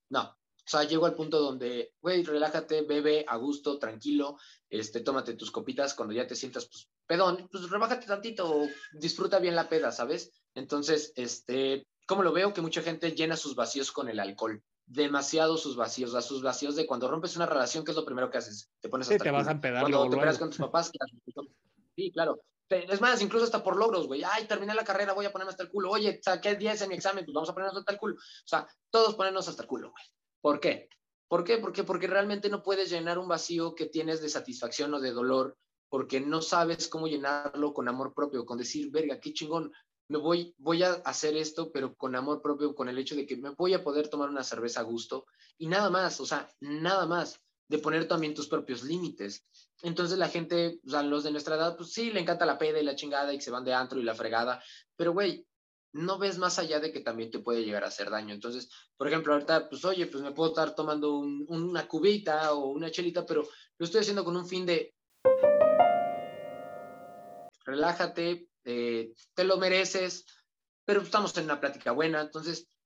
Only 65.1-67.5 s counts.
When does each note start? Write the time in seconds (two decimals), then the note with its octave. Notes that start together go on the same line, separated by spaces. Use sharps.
65.25 C5
65.43 D5
65.61 D#5
65.79 F5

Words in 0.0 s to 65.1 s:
No, o sea, llego al punto donde, güey, relájate, bebe a gusto, tranquilo, este, tómate tus copitas cuando ya te sientas, pues, pedón, pues rebájate tantito, disfruta bien la peda, ¿sabes? Entonces, este, ¿cómo lo veo? Que mucha gente llena sus vacíos con el alcohol. Demasiado sus vacíos, a sus vacíos de cuando rompes una relación, ¿qué es lo primero que haces? Te pones sí, te vas a empedar. Cuando te peleas con tus papás, Sí, claro. Es más, incluso hasta por logros, güey. Ay, terminé la carrera, voy a ponerme hasta el culo. Oye, saqué 10 en mi examen, pues vamos a ponernos hasta el culo. O sea, todos ponernos hasta el culo, güey. ¿Por qué? ¿Por qué? Porque, porque realmente no puedes llenar un vacío que tienes de satisfacción o de dolor, porque no sabes cómo llenarlo con amor propio, con decir, verga, qué chingón, me voy, voy a hacer esto, pero con amor propio, con el hecho de que me voy a poder tomar una cerveza a gusto y nada más, o sea, nada más de poner también tus propios límites. Entonces la gente, o sea, los de nuestra edad, pues sí, le encanta la peda y la chingada y que se van de antro y la fregada, pero güey, no ves más allá de que también te puede llegar a hacer daño. Entonces, por ejemplo, ahorita, pues oye, pues me puedo estar tomando una cubita o una chelita, pero lo estoy haciendo con un fin de